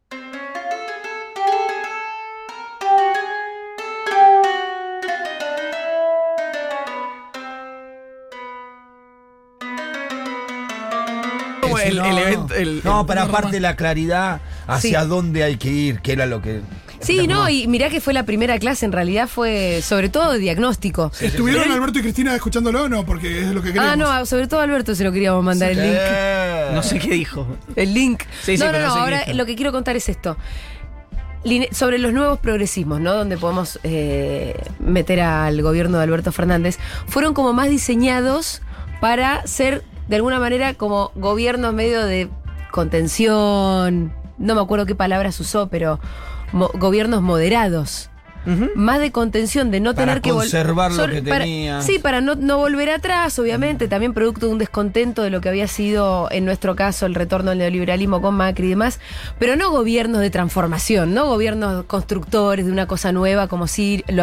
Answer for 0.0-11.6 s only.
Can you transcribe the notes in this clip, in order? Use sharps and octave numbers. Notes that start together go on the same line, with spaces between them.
C4
C#4
F4
A4
G#4
A4
G4
G#4
A4
G#4
A4
A#4
G4
F#4
G#4
A4
G#4
G4
F#4
F#4
F4
D#4
D4
D#4
E4
D#4
D4
C#4
B3
C4
B3
B3
D#4
C#4
C4
B3
B3
A3
A#3
A#3
B3
C4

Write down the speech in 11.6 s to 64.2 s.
Como él. el, el evento. el- no, el- para no, aparte Román. la claridad hacia Sí. dónde hay que ir, que era lo que. Sí, no, y mirá que fue la primera clase, en realidad fue sobre todo de diagnóstico. ¿Estuvieron Pero Alberto y Cristina escuchándolo o no? Porque es lo que queríamos. Ah, no, sobre todo a Alberto se lo queríamos mandar el link. No sé qué dijo. El link. Sí, sí, no, no, pero no, ahora lo que quiero contar es esto. Sobre los nuevos progresismos, ¿no? Donde podemos eh, meter al gobierno de Alberto Fernández, fueron como más diseñados para ser, de alguna manera, como gobiernos medio de contención. No me acuerdo qué palabras usó, pero gobiernos moderados. Más de contención, de no Para tener que vol- conservar lo que para- tenía. Sí, para no, no volver atrás, obviamente, también producto de un descontento de lo que había sido, en nuestro caso, el retorno del neoliberalismo con Macri y demás, pero no gobiernos de transformación, no gobiernos constructores de una cosa nueva como si lo